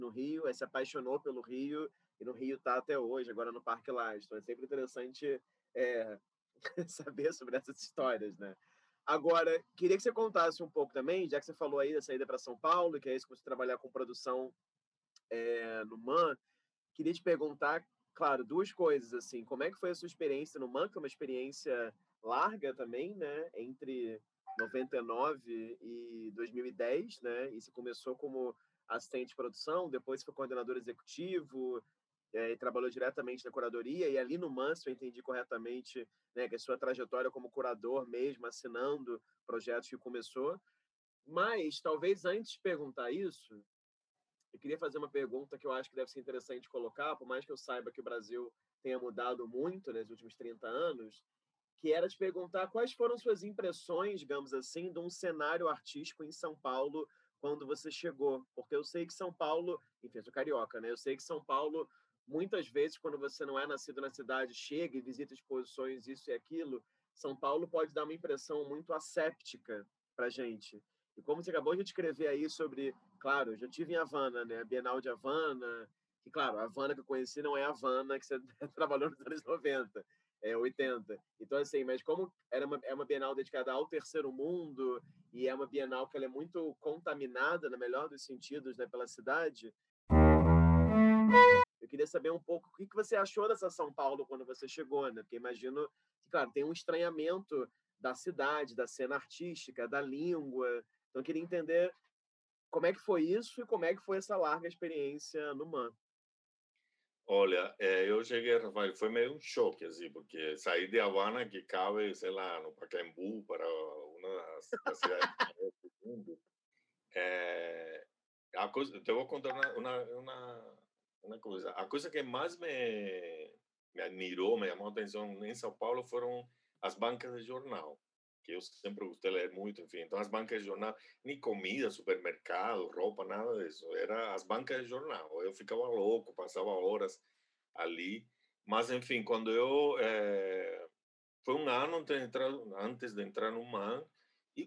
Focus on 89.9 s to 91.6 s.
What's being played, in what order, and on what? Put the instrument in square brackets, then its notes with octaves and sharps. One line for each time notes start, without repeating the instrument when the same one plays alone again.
[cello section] D#2
E2
A3
B4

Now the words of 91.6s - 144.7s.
eu queria saber um pouco o que, que você achou dessa São Paulo quando você chegou, né? Porque imagino que, claro, tem um estranhamento da cidade, da cena artística, da língua. Então, eu queria entender como é que foi isso e como é que foi essa larga experiência no MAN? Olha, é, eu cheguei, Rafael, foi meio um choque, assim, porque sair de Havana, que cabe, sei lá, no Pacaembu, para uma das cidades do mundo, é, a coisa, eu vou contar uma, uma, uma, coisa. A coisa que mais me, me admirou, me chamou a atenção em São Paulo foram as bancas de jornal que eu sempre gostei de ler muito, enfim. Então, as bancas de jornal, nem comida, supermercado, roupa, nada disso. Era as bancas de jornal. Eu ficava louco, passava horas ali. Mas, enfim, quando eu... É... Foi um ano antes de entrar, antes de entrar no MAN, e